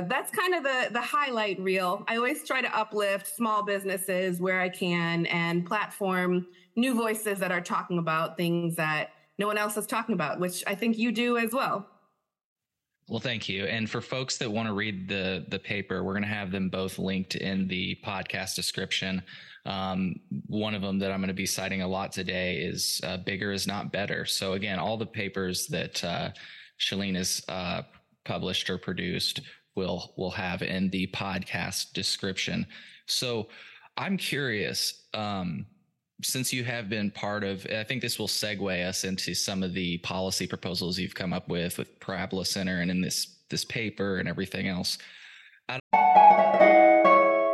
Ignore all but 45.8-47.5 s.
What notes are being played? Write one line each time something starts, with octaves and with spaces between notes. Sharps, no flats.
F#5 A5
E5 G#5
F#5
C#5 E5
E5
E4 G#4 D#5 F#5
C#5 E5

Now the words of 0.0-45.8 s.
that's kind of the, the highlight reel. I always try to uplift small businesses where I can and platform new voices that are talking about things that no one else is talking about, which I think you do as well. Well, thank you. And for folks that want to read the the paper, we're going to have them both linked in the podcast description. Um, one of them that I'm going to be citing a lot today is uh, "Bigger is Not Better." So again, all the papers that uh, Shaleen has uh, published or produced will will have in the podcast description. So I'm curious. Um, since you have been part of, I think this will segue us into some of the policy proposals you've come up with with Parabola Center and in this this paper and everything else. Out